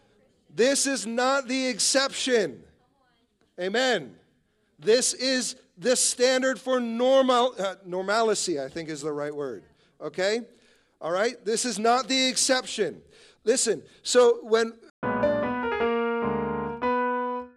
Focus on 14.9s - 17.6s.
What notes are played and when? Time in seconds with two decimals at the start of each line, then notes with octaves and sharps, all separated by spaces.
15.03 B1 A#2 G#3 B3 B4
15.23 D4 D5
15.43 B3 B4
15.63 A#4
15.72 G#4
15.80 A#3 A#4
16.22 D2 D3 G#3
16.82 B3 B4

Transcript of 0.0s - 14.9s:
This is not the exception. Amen. This is the standard for normal uh, normalcy, I think is the right word. Okay? All right? This is not the exception. Listen, so when